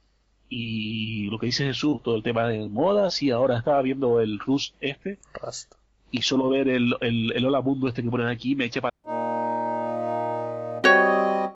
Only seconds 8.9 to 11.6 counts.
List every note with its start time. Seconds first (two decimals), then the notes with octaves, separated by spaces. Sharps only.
9.06 A#2 D#4
10.84 G3 C4 F#4 C#5 D#5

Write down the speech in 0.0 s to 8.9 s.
Y lo que dice Jesús, todo el tema de modas, y ahora estaba viendo el Rust este. Rust y solo ver el, el, el hola mundo este que ponen aquí me echa para